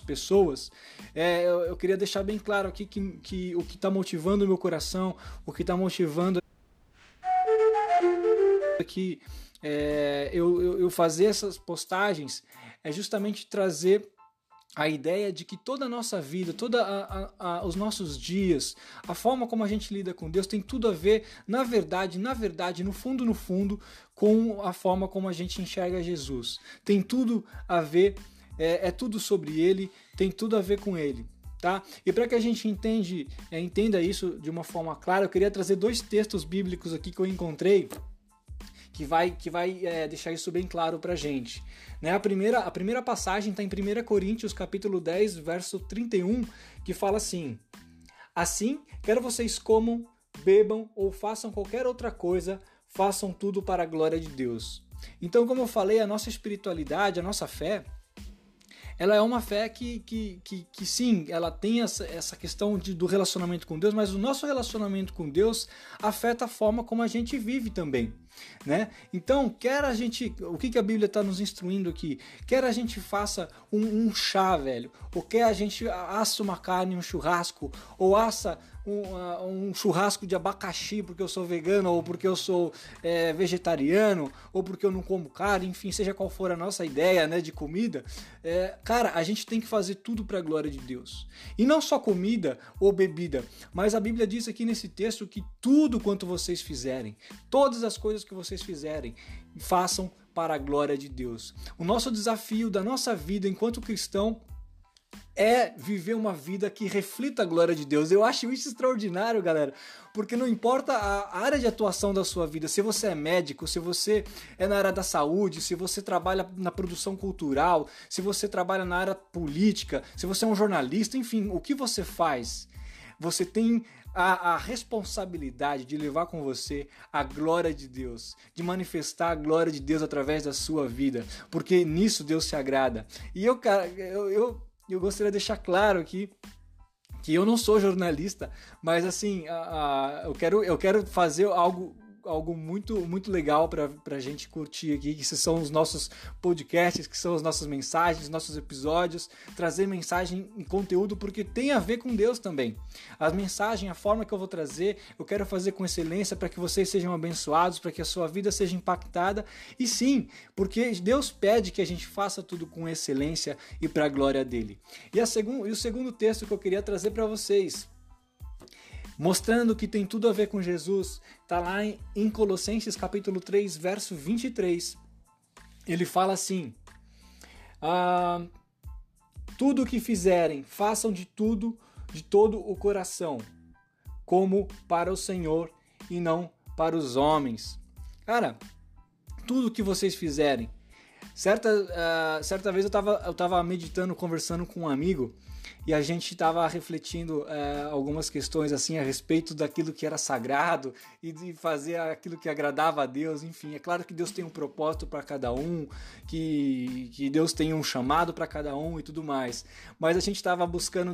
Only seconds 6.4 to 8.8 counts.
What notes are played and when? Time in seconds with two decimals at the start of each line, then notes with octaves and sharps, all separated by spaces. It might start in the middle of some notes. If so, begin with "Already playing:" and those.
7.24 F#5
7.46 A4
7.59 A4
7.74 G#5
7.88 F5
8.02 F4
8.23 A4
8.37 G4
8.61 D5